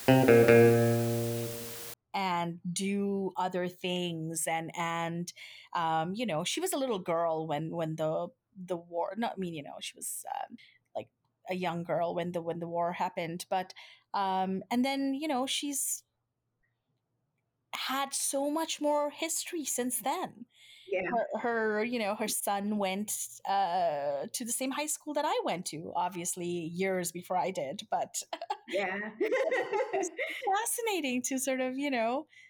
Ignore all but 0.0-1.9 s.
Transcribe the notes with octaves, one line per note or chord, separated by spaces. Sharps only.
C3
A#2
A#2